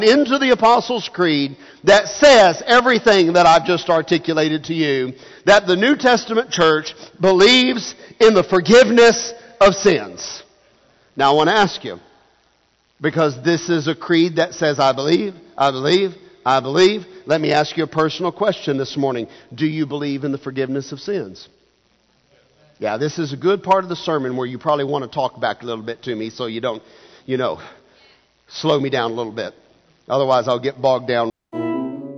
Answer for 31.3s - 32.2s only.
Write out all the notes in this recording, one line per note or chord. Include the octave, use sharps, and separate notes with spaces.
A#2 E4
C3
C#3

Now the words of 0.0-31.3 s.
into the Apostles' Creed that says everything that I've just articulated to you, that the New Testament church believes in the forgiveness of sins. Now I want to ask you, because this is a creed that says, I believe, I believe, I believe. Let me ask you a personal question this morning. Do you believe in the forgiveness of sins? Yeah, this is a good part of the sermon where you probably want to talk back a little bit to me so you don't, you know, slow me down a little bit. Otherwise, I'll get bogged down